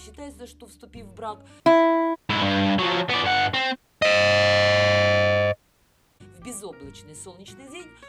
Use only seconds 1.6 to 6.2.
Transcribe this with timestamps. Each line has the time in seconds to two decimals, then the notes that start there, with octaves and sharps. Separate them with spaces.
1.66 E4
2.30 G#2 E4
2.42 G2
2.79 F3 F#3
3.09 B3 D5
3.24 G2 F#5
3.54 C4
4.02 C5 D#5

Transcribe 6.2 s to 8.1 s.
в безоблачный солнечный день,